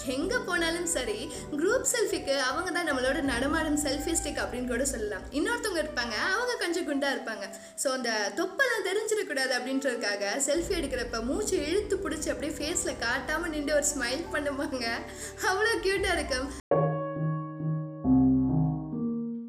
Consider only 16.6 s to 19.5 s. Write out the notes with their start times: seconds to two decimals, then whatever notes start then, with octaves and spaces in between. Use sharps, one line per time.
16.71 D#3 C#5
17.16 D#3
17.60 D#3
18.04 C2
18.49 D#3
18.92 A#3